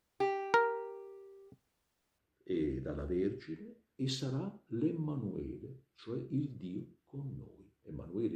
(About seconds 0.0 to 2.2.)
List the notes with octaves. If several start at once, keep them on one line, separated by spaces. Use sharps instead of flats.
G4
A#4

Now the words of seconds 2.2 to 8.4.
eh, dalla Vergine e sarà l'Emmanuele, cioè il Dio con noi. Emanuele